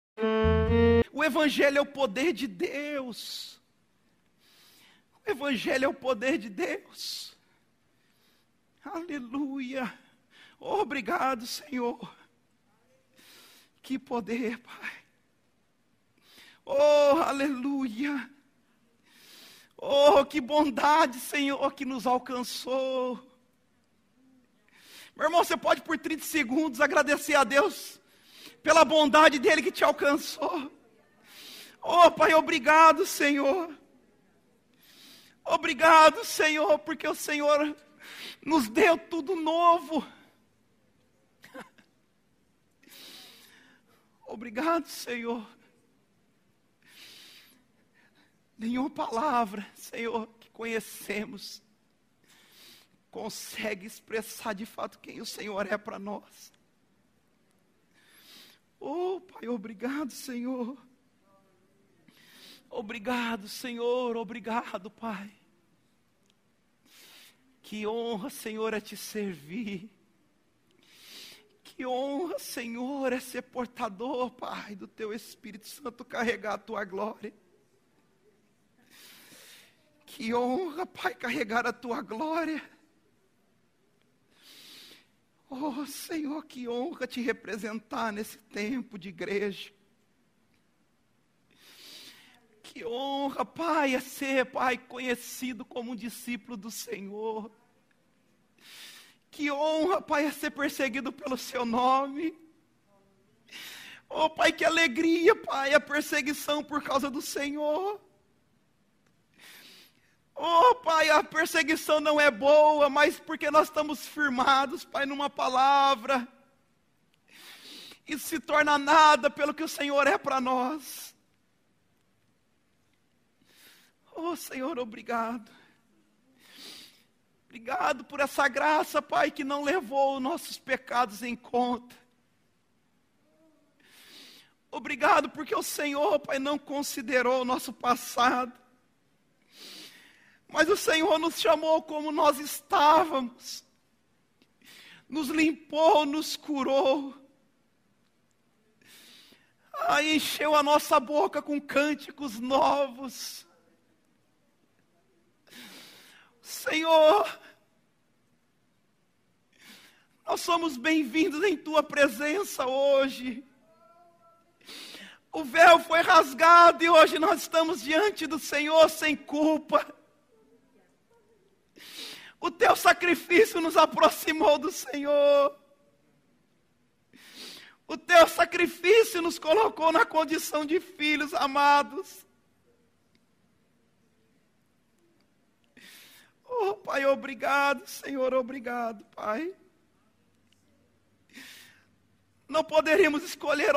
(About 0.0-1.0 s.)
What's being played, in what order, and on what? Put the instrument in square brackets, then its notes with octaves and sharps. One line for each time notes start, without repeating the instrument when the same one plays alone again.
[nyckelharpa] A3
[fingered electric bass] E2
[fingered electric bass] F2 [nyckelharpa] A#3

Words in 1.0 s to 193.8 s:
O Evangelho é o poder de Deus. O Evangelho é o poder de Deus. Aleluia. obrigado, Senhor. Que poder, Pai. Oh, aleluia. Oh, que bondade, Senhor, que nos alcançou. Meu irmão, você pode por 30 segundos agradecer a Deus pela bondade dele que te alcançou. Oh, Pai, obrigado, Senhor. Obrigado, Senhor, porque o Senhor nos deu tudo novo. Obrigado, Senhor. Nenhuma palavra, Senhor, que conhecemos consegue expressar de fato quem o Senhor é para nós. Oh, Pai, obrigado, Senhor. Obrigado, Senhor, obrigado, Pai. Que honra, Senhor, é te servir. Que honra, Senhor, é ser portador, Pai, do Teu Espírito Santo, carregar a Tua glória. Que honra, Pai, carregar a Tua glória. Oh, Senhor, que honra te representar nesse tempo de igreja. Que honra, Pai, é ser, Pai, conhecido como um discípulo do Senhor. Que honra, Pai, é ser perseguido pelo Seu nome. Oh, Pai, que alegria, Pai, a perseguição por causa do Senhor. Oh, Pai, a perseguição não é boa, mas porque nós estamos firmados, Pai, numa palavra. Isso se torna nada pelo que o Senhor é para nós. Oh, Senhor, obrigado. Obrigado por essa graça, Pai, que não levou os nossos pecados em conta. Obrigado porque o Senhor, Pai, não considerou o nosso passado. Mas o Senhor nos chamou como nós estávamos, nos limpou, nos curou, aí encheu a nossa boca com cânticos novos. Senhor, nós somos bem-vindos em tua presença hoje. O véu foi rasgado e hoje nós estamos diante do Senhor sem culpa. O teu sacrifício nos aproximou do Senhor. O teu sacrifício nos colocou na condição de filhos amados. Oh, Pai, obrigado, Senhor, obrigado, Pai. Não poderíamos escolher